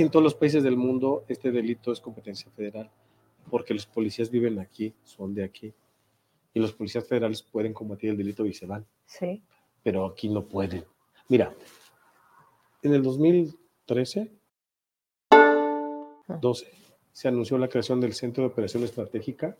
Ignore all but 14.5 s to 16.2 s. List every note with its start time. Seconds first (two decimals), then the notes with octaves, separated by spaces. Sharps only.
15.32 D4 A4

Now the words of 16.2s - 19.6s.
12, se anunció la creación del Centro de Operación Estratégica,